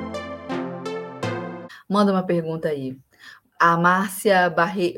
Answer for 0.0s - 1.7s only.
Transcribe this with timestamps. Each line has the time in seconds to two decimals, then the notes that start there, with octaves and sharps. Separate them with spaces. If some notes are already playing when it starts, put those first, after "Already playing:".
Already playing: F2 E3 A3 C4 C6
0.14 D5
0.49 C3 F3 C4
0.86 A4
1.23 A2 F3 B3 C5